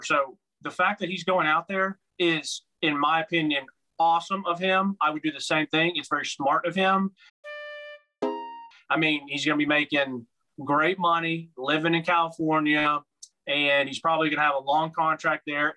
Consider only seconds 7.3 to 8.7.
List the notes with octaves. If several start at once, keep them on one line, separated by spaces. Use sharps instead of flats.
D5
C4 E4 G#4 A#5